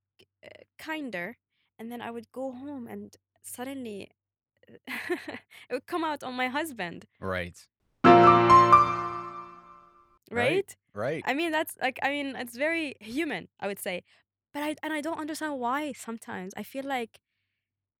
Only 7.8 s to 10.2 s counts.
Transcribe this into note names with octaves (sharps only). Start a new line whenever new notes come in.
A#2 F3 A#3 F4 E6
E6
D6
C6
D6